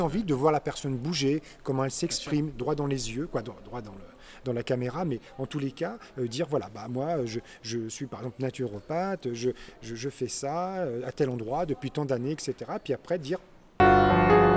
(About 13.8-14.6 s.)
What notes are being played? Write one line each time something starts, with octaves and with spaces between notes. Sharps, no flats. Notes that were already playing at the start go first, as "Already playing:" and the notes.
Already playing: G1 D3 F4 F#4
F3
G#4